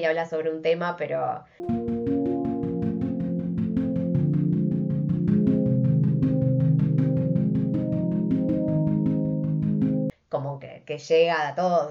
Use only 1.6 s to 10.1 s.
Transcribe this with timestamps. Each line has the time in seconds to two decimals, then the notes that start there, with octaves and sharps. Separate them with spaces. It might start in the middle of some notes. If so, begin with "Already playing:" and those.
Already playing: F4
1.69 A#3
1.88 A#3
2.07 C#4
2.26 F4
2.45 A#3
2.63 F3
2.82 A3
3.01 C4
3.20 F3
3.39 F3
3.58 A3
3.77 C4
3.96 F3
4.15 D3
4.33 F3
4.53 G#3
4.71 C4
4.90 D3
5.09 F3
5.28 G#3
5.47 C4
5.66 C3
5.85 D#3
6.04 G3
6.23 C4
6.42 C3
6.60 D#3
6.79 G3
6.98 C4
7.17 F3
7.36 G#3
7.55 C4
7.74 D#4
7.92 F3
8.12 G#3
8.31 C4
8.49 D#4
8.68 D#3
8.87 G#3
9.06 C4
9.25 D#3
9.44 D#3
9.62 G#3
9.82 C4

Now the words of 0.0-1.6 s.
habla sobre un tema, pero